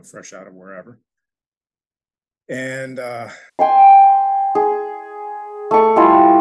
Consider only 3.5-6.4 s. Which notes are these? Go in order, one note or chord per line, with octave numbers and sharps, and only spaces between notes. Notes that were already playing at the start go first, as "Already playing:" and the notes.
G5 G#5 C6
G#4
A3 C#6
G3 E4 F4 G#5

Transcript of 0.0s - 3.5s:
fresh out of wherever and uh,